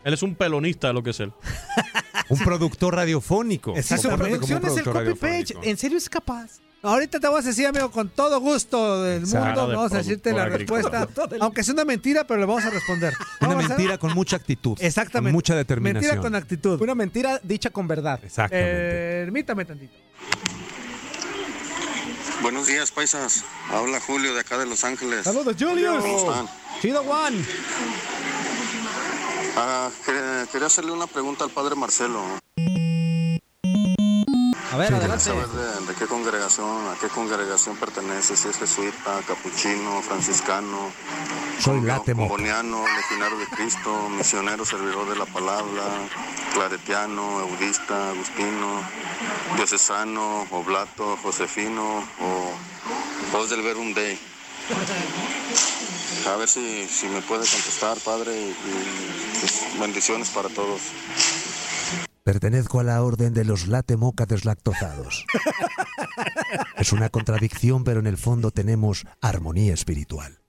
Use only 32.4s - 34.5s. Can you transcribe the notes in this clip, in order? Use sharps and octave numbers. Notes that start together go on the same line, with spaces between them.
E3
F#3
E3
F#3
G#3
F#3
G#3
C#4
B3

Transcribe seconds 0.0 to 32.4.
él es un pelonista de lo que es él. Un productor radiofónico. Si su un producción es el copy-page, radiofónico. ¿en serio es capaz? Ahorita te voy a decir, amigo, con todo gusto del Exacto. mundo, de vamos a decirte la respuesta. Aunque sea una mentira, pero le vamos a responder. Una Vamos mentira con mucha actitud. Exactamente. Con mucha determinación. Mentira con actitud. Una mentira dicha con verdad. Exactamente. Permítame tantito. Buenos días, paisas. Habla Julio de acá de Los Ángeles. Saludos, Julio. ¿Cómo están? Chido, Juan. Ah, que- quería hacerle una pregunta al padre Marcelo.